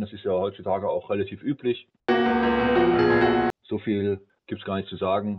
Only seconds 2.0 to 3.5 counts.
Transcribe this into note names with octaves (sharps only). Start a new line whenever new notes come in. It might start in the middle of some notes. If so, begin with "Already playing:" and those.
A#3 F#4
C#2
C#2
B2
F3 F#4
A#1
G#4
A#1
F#4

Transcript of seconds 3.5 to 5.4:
So viel gibt es gar nicht zu sagen.